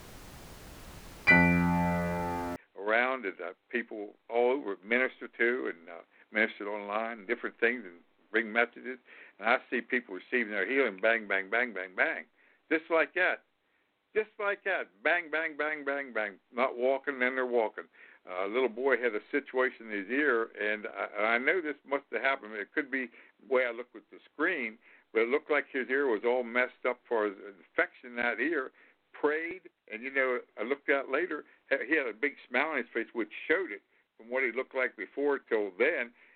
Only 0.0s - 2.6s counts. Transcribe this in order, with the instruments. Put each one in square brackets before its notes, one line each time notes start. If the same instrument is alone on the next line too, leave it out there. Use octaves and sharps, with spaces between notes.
[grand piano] F2 F#6 B6 D7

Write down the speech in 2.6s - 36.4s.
around, and uh, people all over minister to, and uh, online and different things and bring messages. And I see people receiving their healing, bang, bang, bang, bang, bang, just like that, just like that, bang, bang, bang, bang, bang. Not walking, then they're walking. Uh, a little boy had a situation in his ear, and I, I know this must have happened. It could be the way I looked with the screen, but it looked like his ear was all messed up for his infection in that ear. Prayed, and you know, I looked out later. He had a big smile on his face, which showed it from what he looked like before till then